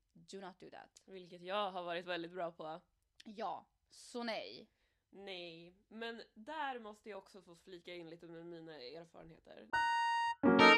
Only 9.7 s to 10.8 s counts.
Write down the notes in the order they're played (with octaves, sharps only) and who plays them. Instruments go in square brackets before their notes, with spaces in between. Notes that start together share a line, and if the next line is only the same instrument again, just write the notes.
[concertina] A#5 [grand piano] F#6
[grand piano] F#3 A#3 C#4
[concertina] D#4 A4 A#5 [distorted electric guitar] A#4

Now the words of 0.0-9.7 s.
Do not do that. Vilket jag har varit väldigt bra på. Ja, så nej. Nej, men där måste jag också få flika in lite med mina erfarenheter.